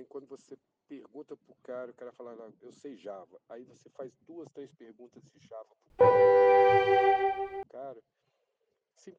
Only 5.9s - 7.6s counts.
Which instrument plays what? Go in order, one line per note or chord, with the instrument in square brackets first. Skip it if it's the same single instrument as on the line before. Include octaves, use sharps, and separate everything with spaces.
[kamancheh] G4 [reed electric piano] B4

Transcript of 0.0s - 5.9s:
quando você pergunta pro cara, o cara fala, eu sei Java. Aí você faz duas, três perguntas de Java pro